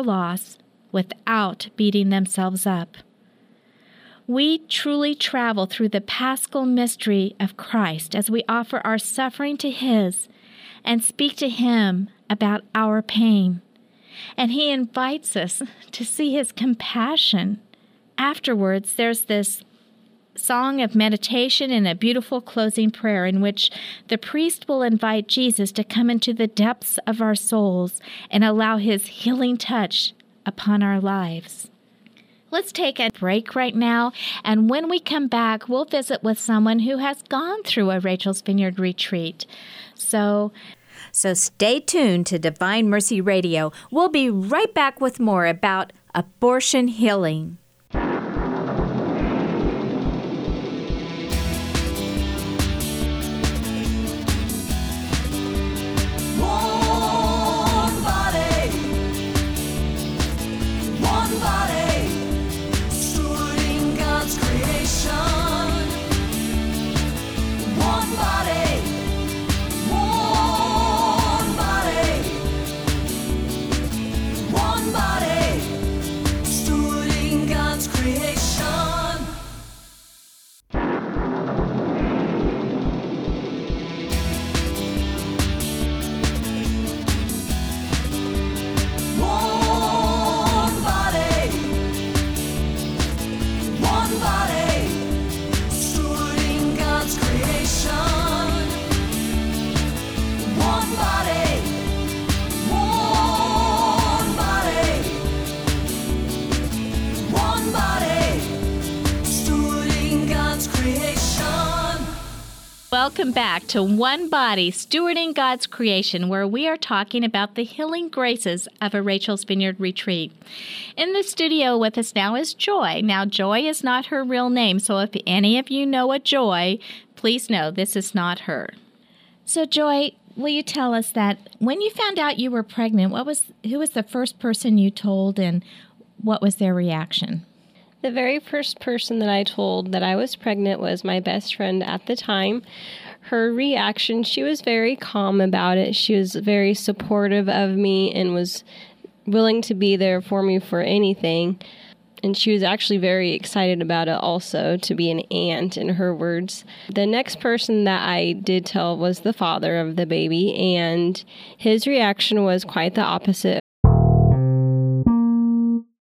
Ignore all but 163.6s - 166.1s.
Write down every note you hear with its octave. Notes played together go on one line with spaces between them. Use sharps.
D#1
C3
A#3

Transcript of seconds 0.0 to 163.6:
loss without beating themselves up. We truly travel through the paschal mystery of Christ as we offer our suffering to His and speak to Him about our pain. And He invites us to see His compassion. Afterwards, there's this song of meditation and a beautiful closing prayer in which the priest will invite Jesus to come into the depths of our souls and allow his healing touch upon our lives. Let's take a break right now, and when we come back, we'll visit with someone who has gone through a Rachel's Vineyard retreat. So, So stay tuned to Divine Mercy Radio. We'll be right back with more about abortion healing. To One Body Stewarding God's Creation, where we are talking about the healing graces of a Rachel's Vineyard retreat. In the studio with us now is Joy. Now, Joy is not her real name, so if any of you know a Joy, please know this is not her. So, Joy, will you tell us that when you found out you were pregnant, what was who was the first person you told, and what was their reaction? The very first person that I told that I was pregnant was my best friend at the time. Her reaction, she was very calm about it. She was very supportive of me and was willing to be there for me for anything. And she was actually very excited about it also to be an aunt, in her words. The next person that I did tell was the father of the baby, and his reaction was quite the opposite